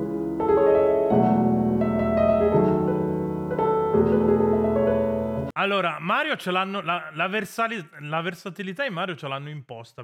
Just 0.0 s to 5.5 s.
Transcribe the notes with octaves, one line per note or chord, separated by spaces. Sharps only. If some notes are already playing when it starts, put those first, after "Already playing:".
Already playing: C#2 C#3 E3 G#3 B4
A4
G#4
C#5
D#5
E5
E1 E2 B2 F#3 A3 F#5
E5
E5
D#5
E5
G#4
F#2 D#3 F#3 A4
B4
B4
A4
E2 B2 A3 G#4
B4
A4
G#4
A4
E5
E5
C#5
B4
C#3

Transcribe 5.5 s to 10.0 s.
Allora, Mario ce l'hanno. La, la versali- la versatilità in Mario ce l'hanno imposta.